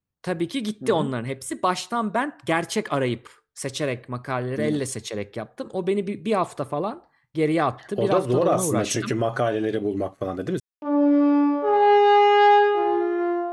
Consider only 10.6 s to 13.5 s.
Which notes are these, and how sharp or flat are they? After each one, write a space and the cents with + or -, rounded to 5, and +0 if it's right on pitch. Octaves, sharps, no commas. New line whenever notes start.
D4 -30
G#4 -20
F4 -10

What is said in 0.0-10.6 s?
tabii ki gitti Hı hı. onların hepsi. Baştan ben gerçek arayıp seçerek makaleleri Hı. elle seçerek yaptım. O beni bir, bir hafta falan geriye attı. O da zor aslında uğraştım. çünkü makaleleri bulmak falan da değil mi?